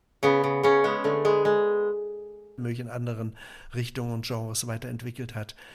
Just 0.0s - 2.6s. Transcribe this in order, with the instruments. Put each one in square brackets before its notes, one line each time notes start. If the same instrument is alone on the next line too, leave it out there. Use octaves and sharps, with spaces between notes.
[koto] C#3 B3
C#3
C#3 C#4
G#3 B3
D3 A3
G#3 B3
G#3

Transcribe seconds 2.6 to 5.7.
möglichen anderen Richtungen und Genres weiterentwickelt hat,